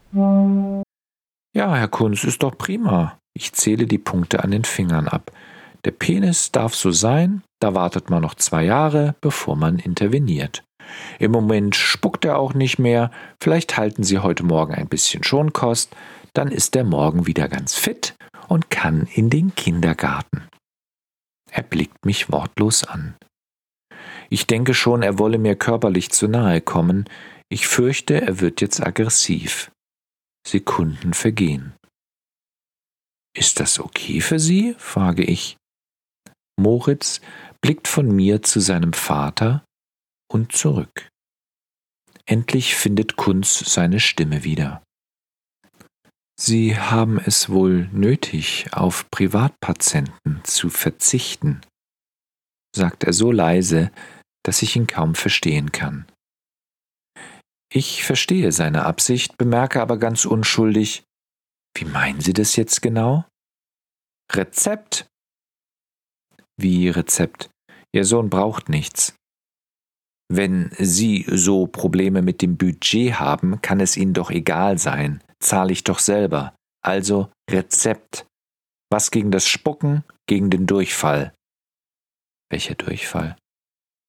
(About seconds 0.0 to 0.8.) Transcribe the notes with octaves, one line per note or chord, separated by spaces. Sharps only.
G3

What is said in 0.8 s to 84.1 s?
Ja, Herr Kunz, ist doch prima. Ich zähle die Punkte an den Fingern ab. Der Penis darf so sein, da wartet man noch zwei Jahre, bevor man interveniert. Im Moment spuckt er auch nicht mehr, vielleicht halten Sie heute Morgen ein bisschen Schonkost, dann ist er morgen wieder ganz fit und kann in den Kindergarten. Er blickt mich wortlos an. Ich denke schon, er wolle mir körperlich zu nahe kommen, ich fürchte, er wird jetzt aggressiv. Sekunden vergehen. Ist das okay für Sie? frage ich. Moritz blickt von mir zu seinem Vater und zurück. Endlich findet Kunz seine Stimme wieder. Sie haben es wohl nötig, auf Privatpatienten zu verzichten, sagt er so leise, dass ich ihn kaum verstehen kann. Ich verstehe seine Absicht, bemerke aber ganz unschuldig, wie meinen Sie das jetzt genau? Rezept, wie Rezept. Ihr Sohn braucht nichts. Wenn Sie so Probleme mit dem Budget haben, kann es Ihnen doch egal sein. Zahle ich doch selber. Also Rezept. Was gegen das Spucken, gegen den Durchfall. Welcher Durchfall?